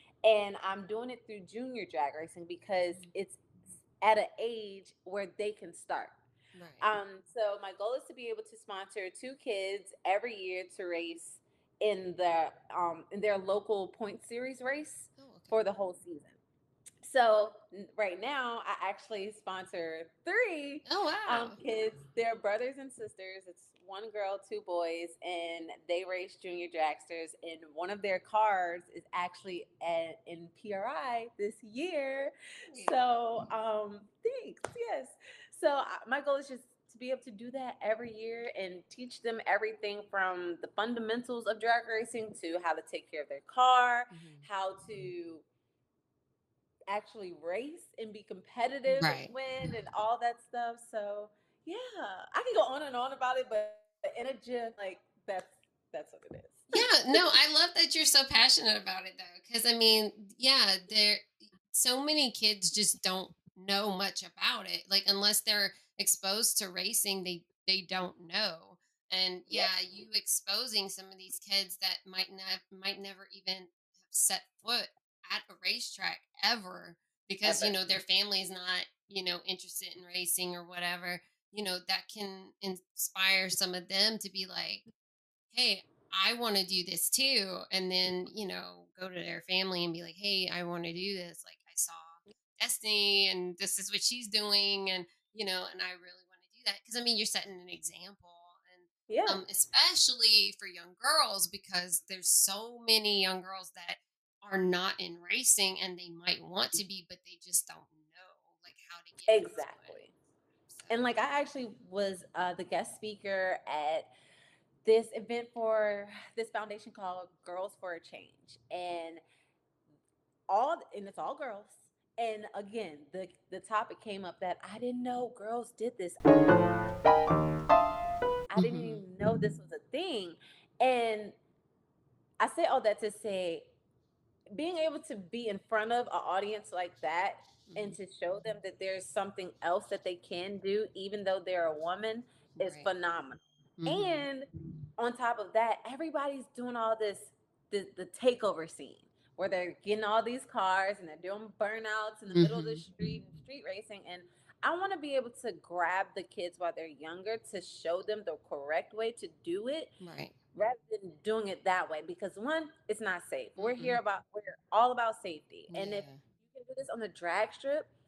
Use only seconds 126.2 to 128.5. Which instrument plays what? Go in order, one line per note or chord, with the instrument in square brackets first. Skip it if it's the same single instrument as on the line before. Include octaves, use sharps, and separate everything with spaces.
[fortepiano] D3 D#3 G#4 C#5 D#5
A2 F3 F4 C5 F#6
A#4 D#5 G5 G#5 B5
D#2 D6
E5 F5 A5 C6 D#6
B4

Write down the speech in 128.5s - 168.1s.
I didn't mm-hmm. even know this was a thing. And I say all that to say being able to be in front of an audience like that mm-hmm. and to show them that there's something else that they can do, even though they're a woman, right. is phenomenal. Mm-hmm. And on top of that, everybody's doing all this the, the takeover scene where they're getting all these cars and they're doing burnouts in the mm-hmm. middle of the mm-hmm. street, street racing. And I want to be able to grab the kids while they're younger to show them the correct way to do it. Right rather than doing it that way because one it's not safe mm-hmm. we're here about we're all about safety and if you can do this on the drag strip